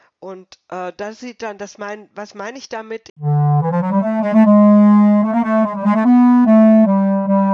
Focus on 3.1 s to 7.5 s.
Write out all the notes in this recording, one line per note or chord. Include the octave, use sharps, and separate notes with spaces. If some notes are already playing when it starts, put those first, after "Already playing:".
D3
E3
F3
F#3
G3
A3
G#3
A3
G#3
A3
A#3
A3
G#3
G3
G#3
A3
B3
A3
G3
G3